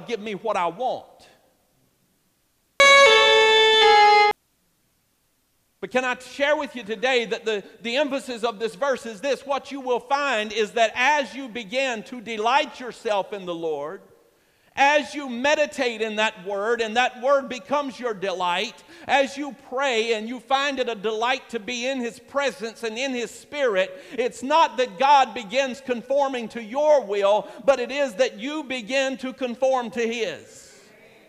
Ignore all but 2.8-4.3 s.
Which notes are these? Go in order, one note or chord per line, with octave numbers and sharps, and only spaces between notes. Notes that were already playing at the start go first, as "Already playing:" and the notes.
Already playing: C#5
A4
G#4